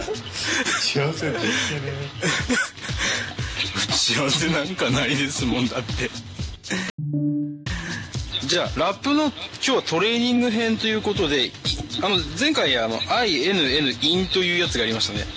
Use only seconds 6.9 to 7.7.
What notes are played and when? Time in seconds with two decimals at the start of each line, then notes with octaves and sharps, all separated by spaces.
6.98 D3
7.13 D4